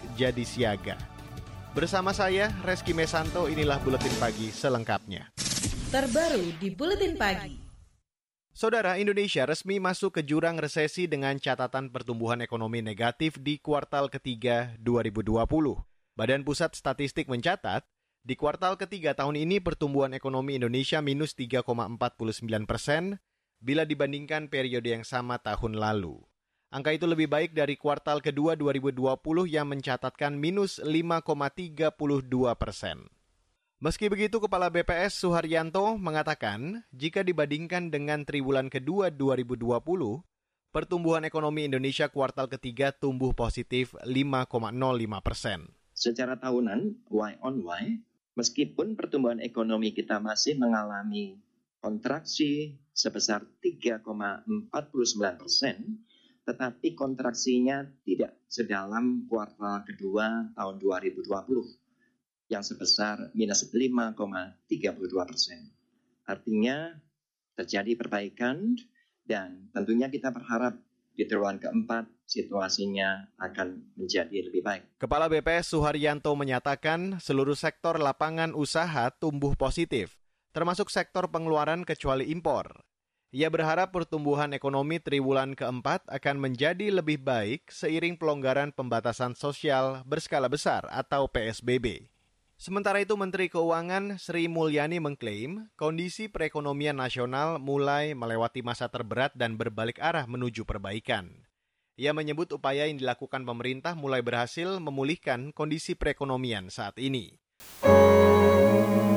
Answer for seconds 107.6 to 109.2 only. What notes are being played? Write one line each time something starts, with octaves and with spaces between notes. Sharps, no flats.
F#2 C#3 G#3 C#5
A2 G#3